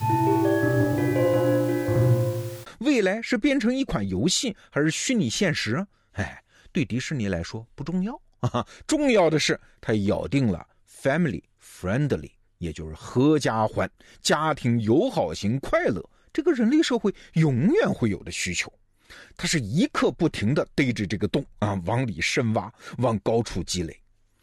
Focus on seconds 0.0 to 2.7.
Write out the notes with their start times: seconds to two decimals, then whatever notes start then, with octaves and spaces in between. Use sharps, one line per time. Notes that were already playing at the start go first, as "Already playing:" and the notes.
Already playing: A2 C3 A5
0.10 E4
0.27 G4
0.45 D5
0.63 B2 D4
0.80 A2 D4
0.93 C3
0.98 B2 F4
1.16 B2 C5
1.33 B2 D4
1.52 D4
1.69 F4
1.86 A2 C5
1.96 B2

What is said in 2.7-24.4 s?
未来是变成一款游戏还是虚拟现实？哎，对迪士尼来说不重要啊， 重要的是它咬定了 family friendly。也就是合家欢、家庭友好型快乐，这个人类社会永远会有的需求，它是一刻不停的逮着这个洞啊，往里深挖，往高处积累。